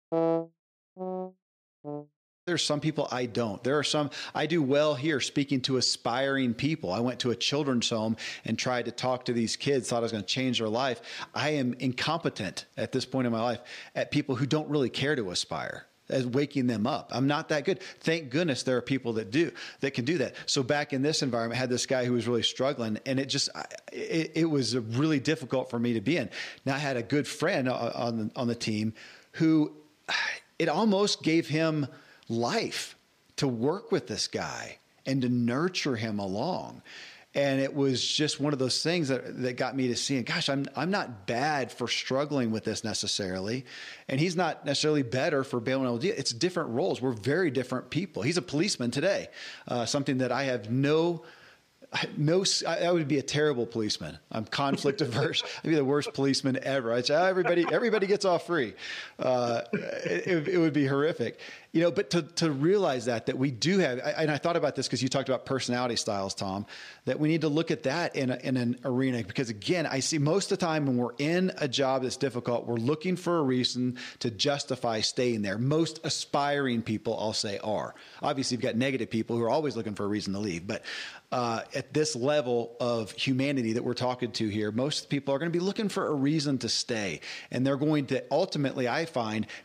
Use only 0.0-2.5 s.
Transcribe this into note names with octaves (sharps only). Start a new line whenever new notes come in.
E3
F#3
D3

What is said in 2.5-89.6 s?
There's some people I don't. There are some I do well here speaking to aspiring people. I went to a children's home and tried to talk to these kids. Thought I was going to change their life. I am incompetent at this point in my life at people who don't really care to aspire as waking them up. I'm not that good. Thank goodness there are people that do that can do that. So back in this environment, I had this guy who was really struggling, and it just it, it was really difficult for me to be in. Now I had a good friend on the, on the team who it almost gave him life to work with this guy and to nurture him along and it was just one of those things that, that got me to seeing gosh i'm i'm not bad for struggling with this necessarily and he's not necessarily better for to do it's different roles we're very different people he's a policeman today uh, something that i have no no, I would be a terrible policeman. I'm conflict averse. I'd be the worst policeman ever. I'd say oh, everybody, everybody gets off free. Uh, it, it, would be horrific, you know. But to to realize that that we do have, and I thought about this because you talked about personality styles, Tom. That we need to look at that in a, in an arena because again, I see most of the time when we're in a job that's difficult, we're looking for a reason to justify staying there. Most aspiring people, I'll say, are obviously you've got negative people who are always looking for a reason to leave, but uh, at this level of humanity that we're talking to here, most people are going to be looking for a reason to stay. And they're going to ultimately, I find,